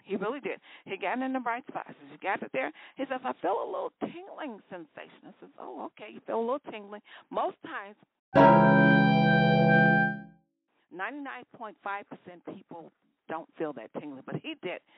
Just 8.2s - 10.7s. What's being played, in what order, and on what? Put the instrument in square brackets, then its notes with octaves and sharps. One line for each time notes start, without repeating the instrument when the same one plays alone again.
[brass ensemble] C#2 E3 [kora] C#4 E4 A#4 [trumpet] G5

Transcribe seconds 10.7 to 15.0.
99.5% people don't feel that tingling, but he did.